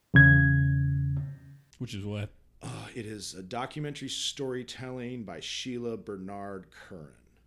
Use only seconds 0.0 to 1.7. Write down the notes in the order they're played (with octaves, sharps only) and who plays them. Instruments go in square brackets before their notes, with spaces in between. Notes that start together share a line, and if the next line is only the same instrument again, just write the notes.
[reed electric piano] E2 C#3 G#6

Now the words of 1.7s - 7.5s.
Which is what? Uh, it is a documentary storytelling by Sheila Bernard Curran.